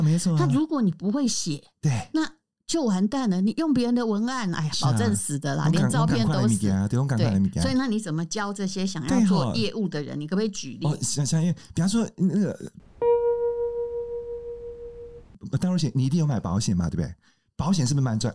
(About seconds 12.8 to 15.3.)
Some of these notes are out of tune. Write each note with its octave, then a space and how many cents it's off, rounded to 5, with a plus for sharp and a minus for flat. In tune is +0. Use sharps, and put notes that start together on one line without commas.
A#4 +30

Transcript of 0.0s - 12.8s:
没错，他如果你不会写，对，那就完蛋了。你用别人的文案，哎呀，保证死的啦，连照片都死。对，所以那你怎么教这些想要做业务的人？你可不可以举例？哦，想想，比方说那个，